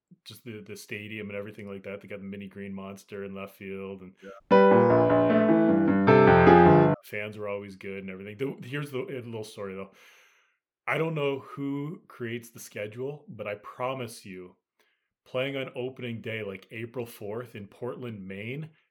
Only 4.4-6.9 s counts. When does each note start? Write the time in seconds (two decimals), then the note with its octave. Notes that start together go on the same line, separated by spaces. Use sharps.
4.51 G3 B4
4.71 A#2
4.90 A#1
5.10 A#1
5.30 A3
5.49 E3
5.68 G2
5.88 G2
6.07 C3 A4
6.27 F2
6.47 F3 G#4
6.66 G1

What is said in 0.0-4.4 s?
just the the stadium and everything like that. They got the mini green monster in left field, and Yeah.